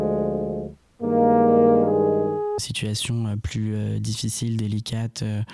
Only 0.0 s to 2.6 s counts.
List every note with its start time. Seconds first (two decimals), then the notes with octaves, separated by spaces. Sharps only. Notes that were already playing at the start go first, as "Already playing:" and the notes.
Already playing: D2 D3 F3 G#3
1.02 G2 D#3 G#3 A#3
1.85 G#4